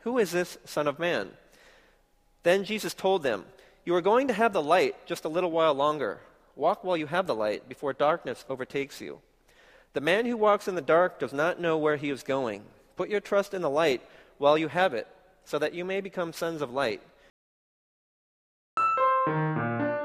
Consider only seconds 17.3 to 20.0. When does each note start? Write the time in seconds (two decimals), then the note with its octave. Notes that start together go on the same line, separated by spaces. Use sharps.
18.77 E6
18.97 C5
19.27 D#3
19.56 A#2
19.79 D4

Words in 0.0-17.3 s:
Who is this Son of Man? Then Jesus told them, You are going to have the light just a little while longer. Walk while you have the light, before darkness overtakes you. The man who walks in the dark does not know where he is going. Put your trust in the light while you have it, so that you may become sons of light.